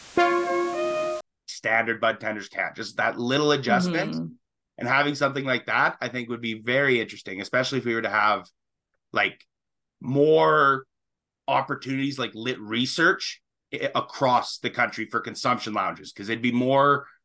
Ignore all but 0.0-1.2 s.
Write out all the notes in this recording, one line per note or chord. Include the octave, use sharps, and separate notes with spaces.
F4 C#5
C#5
D#5